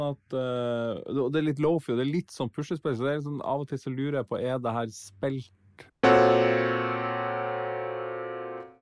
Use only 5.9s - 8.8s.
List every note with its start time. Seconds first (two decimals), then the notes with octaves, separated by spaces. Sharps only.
6.03 A#2 C4 F#4 A4 C#5 F#5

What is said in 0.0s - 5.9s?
at eh, Og det er litt lofi, og det er litt sånn puslespill, så det er sånn, av og til så lurer jeg på er det her spilt